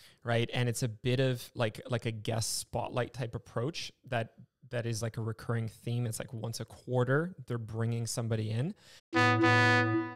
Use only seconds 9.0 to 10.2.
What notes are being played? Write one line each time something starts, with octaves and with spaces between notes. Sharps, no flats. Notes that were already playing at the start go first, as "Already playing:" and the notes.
A2 B3
A2 B3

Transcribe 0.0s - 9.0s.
Right. And it's a bit of like like a guest spotlight type approach that that is like a recurring theme. It's like once a quarter they're bringing somebody in,